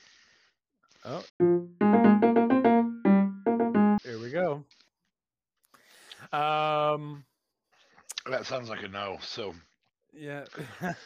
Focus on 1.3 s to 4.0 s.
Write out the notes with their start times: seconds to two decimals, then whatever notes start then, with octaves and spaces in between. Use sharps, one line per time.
1.40 F3
1.81 G#3
1.93 A#3
2.04 G#3
2.22 A#3
2.36 A#3
2.50 C4
2.64 A#3
3.05 G3
3.46 A#3
3.60 A#3
3.74 G#3